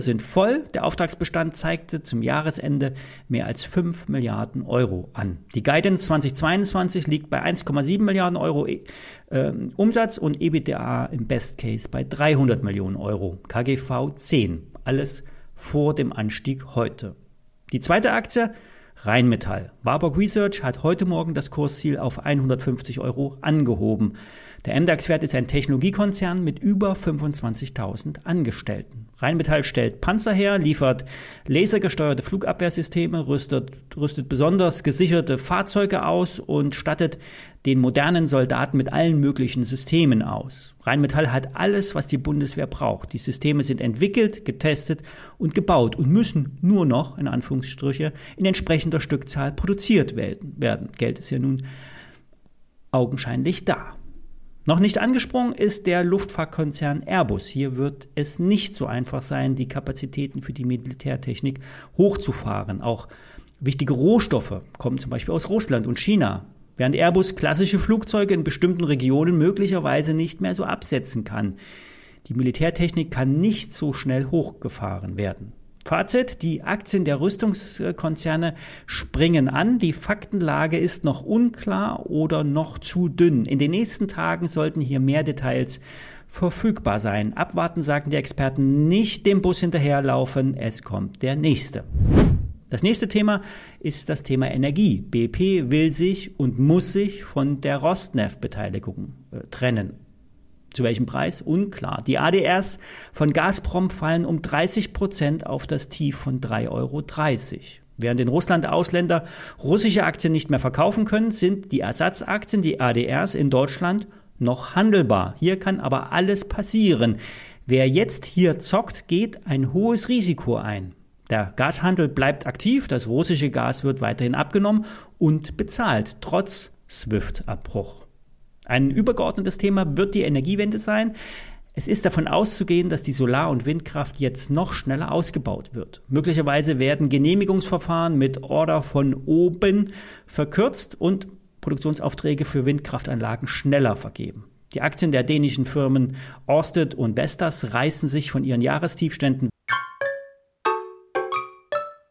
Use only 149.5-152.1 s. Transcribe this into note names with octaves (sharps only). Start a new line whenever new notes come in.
C6 C#6 F6 G6 A6 C#7
C#5 A6
F#4 A4 A5 C#6 D#6 G6
F#4 A4 C5 G5
C#6 D#6 D7
D5 E6